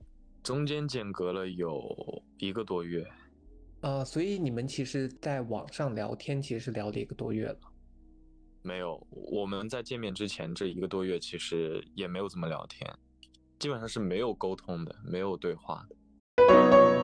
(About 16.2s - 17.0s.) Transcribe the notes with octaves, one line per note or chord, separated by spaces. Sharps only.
B4
F#3 B3 D#4 C#5
C#5